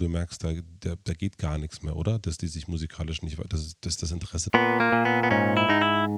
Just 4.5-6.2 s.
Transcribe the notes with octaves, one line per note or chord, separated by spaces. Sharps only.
A#2 B3
A#3
A#2
B3
B3
G#2 C#4
E4
G#2 D#4
E4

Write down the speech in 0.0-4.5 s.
du merkst, da, da, da, geht gar nichts mehr, oder? Dass die sich musikalisch nicht, dass, dass das Interesse